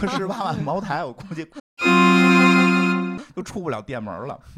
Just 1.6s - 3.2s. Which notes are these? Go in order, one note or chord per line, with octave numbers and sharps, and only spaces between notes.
F#3 C4 F4 D#6 F6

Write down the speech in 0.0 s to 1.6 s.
喝十八碗茅台，我估计